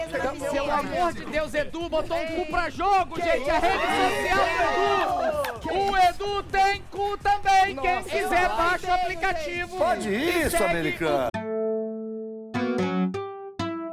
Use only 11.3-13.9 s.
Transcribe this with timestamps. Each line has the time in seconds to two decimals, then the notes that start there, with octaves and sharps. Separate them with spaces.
11.34 A3
12.54 A#3 B3 F#4
12.78 F#3 C#4
13.14 G4
13.59 E4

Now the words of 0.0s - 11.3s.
Então, pelo amor de Deus, Edu botou um cu pra jogo, gente. A rede social do Edu. O Edu tem cu também. Quem quiser, baixa o aplicativo. Pode isso, segue americano.